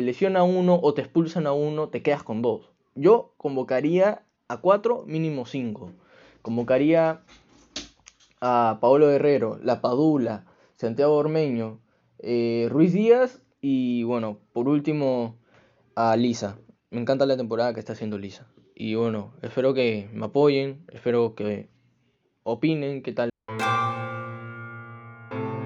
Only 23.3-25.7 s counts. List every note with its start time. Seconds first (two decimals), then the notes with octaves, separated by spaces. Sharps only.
23.48 A2
23.59 A#2 C5 G5 D6
25.31 A2 C3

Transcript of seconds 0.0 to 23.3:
lesiona uno o te expulsan a uno, te quedas con dos. Yo convocaría a cuatro, mínimo cinco. Convocaría a Paolo Guerrero, La Padula, Santiago Ormeño, eh, Ruiz Díaz y bueno, por último a Lisa. Me encanta la temporada que está haciendo Lisa. Y bueno, espero que me apoyen, espero que opinen qué tal